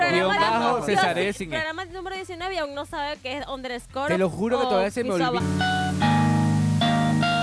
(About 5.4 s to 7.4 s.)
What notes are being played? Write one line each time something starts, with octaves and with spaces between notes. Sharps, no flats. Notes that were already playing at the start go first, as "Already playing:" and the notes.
Already playing: F#2 D3 F#3
F#5
G#2 D#3 A#3 G#5
G#2 D#3 A#3 F5
F5